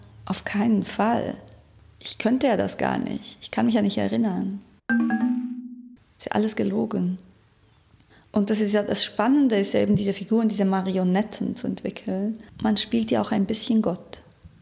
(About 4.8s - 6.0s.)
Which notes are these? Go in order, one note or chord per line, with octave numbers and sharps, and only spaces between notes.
A#3
D#4
A3
B3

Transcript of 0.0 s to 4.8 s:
auf keinen Fall. Ich könnte ja das gar nicht. Ich kann mich ja nicht erinnern.